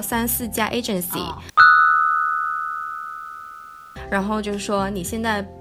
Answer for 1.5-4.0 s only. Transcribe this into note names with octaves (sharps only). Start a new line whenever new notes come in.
D#6 E6 F#6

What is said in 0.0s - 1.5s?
三四家 agency，